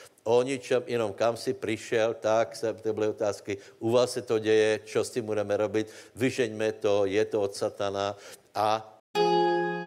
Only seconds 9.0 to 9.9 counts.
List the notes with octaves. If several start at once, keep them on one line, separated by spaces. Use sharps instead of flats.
F3 G#4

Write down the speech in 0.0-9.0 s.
O ničem jinom, kam si přišel, tak se, to byly otázky, u vás se to děje, čo s tím budeme robit, vyžeňme to, je to od satana a